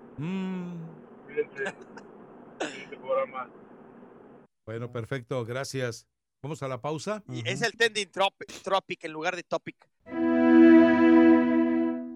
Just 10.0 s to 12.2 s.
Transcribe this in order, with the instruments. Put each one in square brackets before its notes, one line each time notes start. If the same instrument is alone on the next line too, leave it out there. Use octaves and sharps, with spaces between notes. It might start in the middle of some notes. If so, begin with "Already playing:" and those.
[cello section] B3 E4